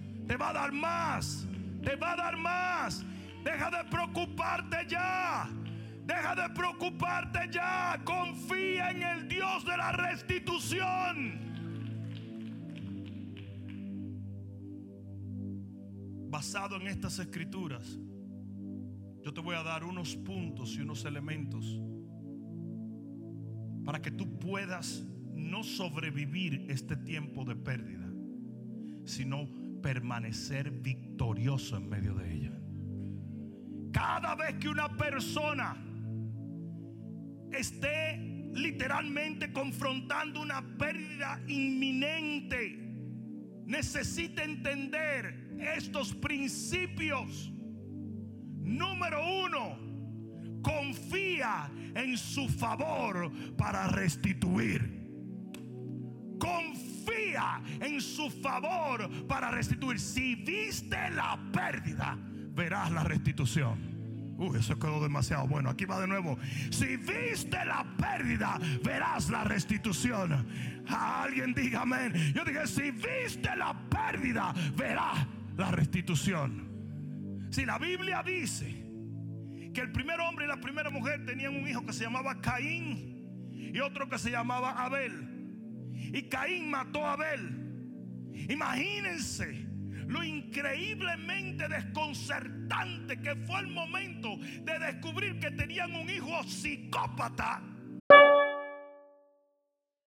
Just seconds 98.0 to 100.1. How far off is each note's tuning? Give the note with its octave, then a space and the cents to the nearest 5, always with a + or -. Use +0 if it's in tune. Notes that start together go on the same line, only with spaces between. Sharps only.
D5 -40